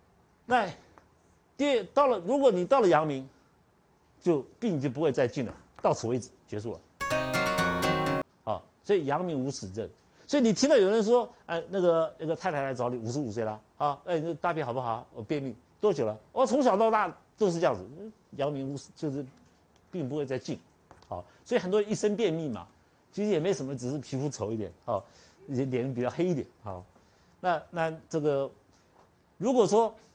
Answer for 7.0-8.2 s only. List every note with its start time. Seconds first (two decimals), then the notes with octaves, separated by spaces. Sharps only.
7.01 C#5
7.10 C3 D#4 D#5
7.33 F#3 A#3 F4 F5
7.46 F#4 F#5
7.58 F2 F#4 F#5
7.82 D#3 F#3 C4
8.06 C#3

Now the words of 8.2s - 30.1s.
好，所以阳明无死症。所以你听到有人说，哎，那个那个太太来找你，五十五岁了，啊，哎，那大便好不好？我便秘多久了？我从小到大都是这样子，阳明无就是并不会再进，好，所以很多人一生便秘嘛，其实也没什么，只是皮肤丑一点，好，脸比较黑一点，好，那那这个如果说